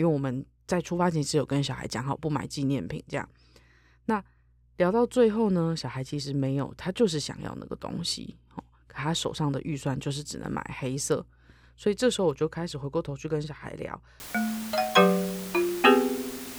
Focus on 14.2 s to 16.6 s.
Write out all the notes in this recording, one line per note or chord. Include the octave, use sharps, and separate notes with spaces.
A3
D#5 F#5
F#3 G4 B4 F#5 C6
F4
B3 C4 G4 G#4 B4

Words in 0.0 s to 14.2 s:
因为我们在出发前是有跟小孩讲好不买纪念品这样。那聊到最后呢，小孩其实没有，他就是想要那个东西，可他手上的预算就是只能买黑色，所以这时候我就开始回过头去跟小孩聊，